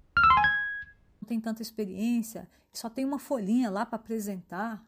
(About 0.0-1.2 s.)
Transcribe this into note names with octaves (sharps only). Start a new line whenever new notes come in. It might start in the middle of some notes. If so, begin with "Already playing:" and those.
F6
E6
C6
G#5
G#6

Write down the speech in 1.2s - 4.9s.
tem tanta experiência, só tem uma folhinha lá para apresentar.